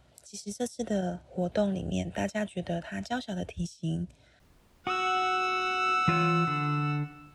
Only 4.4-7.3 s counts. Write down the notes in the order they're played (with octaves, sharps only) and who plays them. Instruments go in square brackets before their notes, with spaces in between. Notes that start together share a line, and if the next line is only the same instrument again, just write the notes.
[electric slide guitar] F#4 [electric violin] F#5 E6
[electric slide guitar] E3 F4 C#5
D3